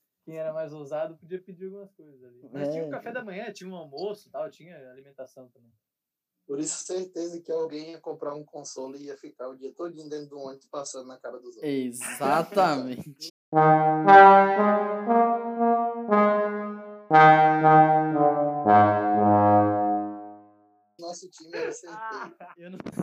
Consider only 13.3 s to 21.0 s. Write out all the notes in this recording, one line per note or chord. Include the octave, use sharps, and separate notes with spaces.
D#3
G3
G#3
A#3
A#3
G#3
D#3
D#3
D3
G#2
G#2